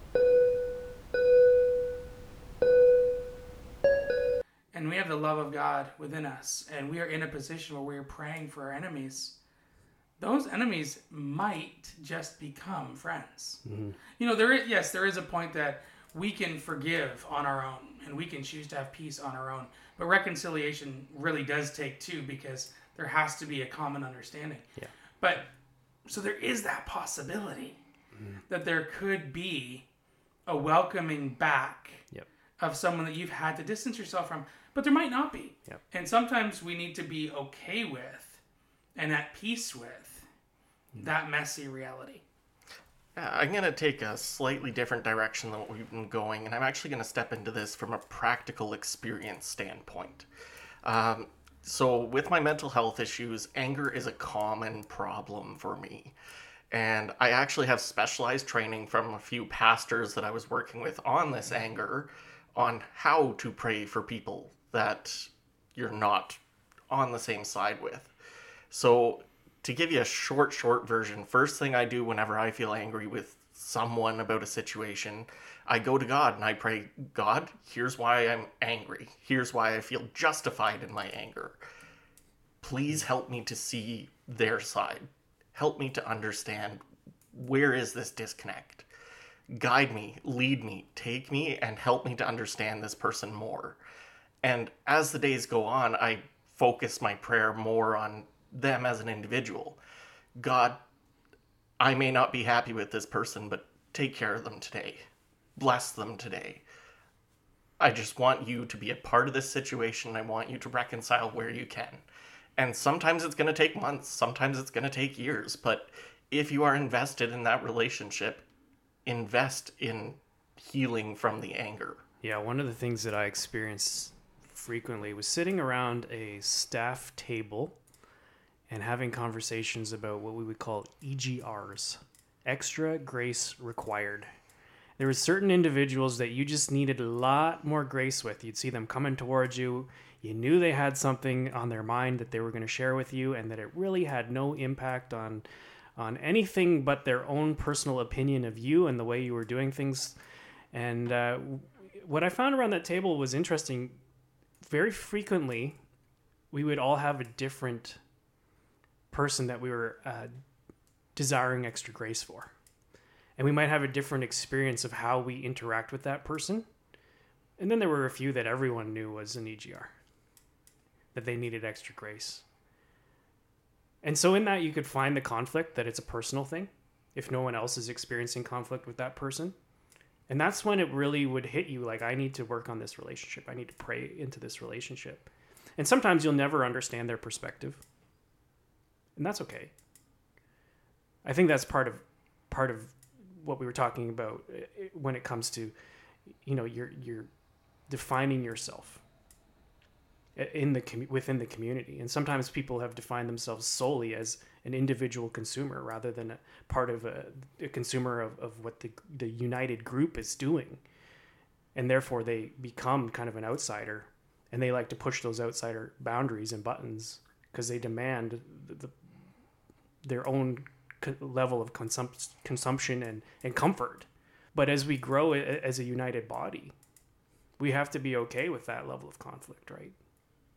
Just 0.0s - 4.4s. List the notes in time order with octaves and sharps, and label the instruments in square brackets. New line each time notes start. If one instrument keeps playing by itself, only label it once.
[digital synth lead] B4
B4
B4
C#5
B4